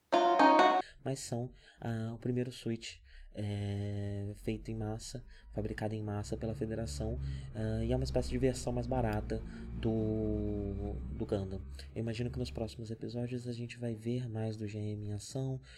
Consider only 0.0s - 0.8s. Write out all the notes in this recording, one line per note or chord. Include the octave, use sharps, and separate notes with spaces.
F#3 F4
C#4 D#4
F#4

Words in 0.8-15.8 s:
Mas são ah, o primeiro Switch é, feito em massa, fabricado em massa pela Federação. Ah, e é uma espécie de versão mais barata do, do Gundam. Eu imagino que nos próximos episódios a gente vai ver mais do GM em ação.